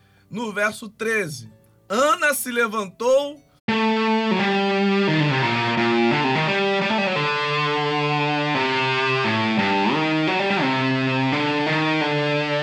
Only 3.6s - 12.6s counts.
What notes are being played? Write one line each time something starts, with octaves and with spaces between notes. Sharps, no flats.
A3
F#3
G3
D#3
D3
C3
A#2
A#2
D3
C3
D#3
G3
G3
A3
G3
F#3
D3
C3
A2
G2
D#3
F#3
G3
G3
C3
D3
D#3
D3